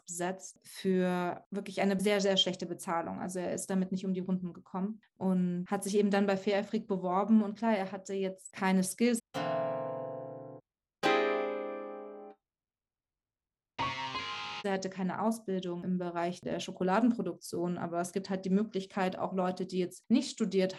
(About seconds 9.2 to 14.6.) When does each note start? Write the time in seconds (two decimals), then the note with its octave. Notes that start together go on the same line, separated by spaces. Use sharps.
9.34 B2 D3 E3 A#3 C4
11.03 G#3 C4 D4 E4 G4 G#4
13.79 C3 A#5 C#6
14.15 G#4 A#4 C6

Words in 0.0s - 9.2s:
besetzt für wirklich eine sehr, sehr schlechte Bezahlung. Also er ist damit nicht um die Runden gekommen und hat sich eben dann bei Fairfreak beworben. Und klar, er hatte jetzt keine Skills,